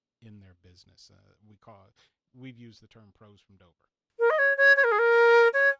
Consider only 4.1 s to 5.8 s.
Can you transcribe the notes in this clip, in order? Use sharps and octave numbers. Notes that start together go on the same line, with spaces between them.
A#4
D#5
C#5
C#5
C#5
A#4
G#4
A#4
C#5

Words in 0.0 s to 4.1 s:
in their business. Uh, we call it, we've used the term pros from Dover.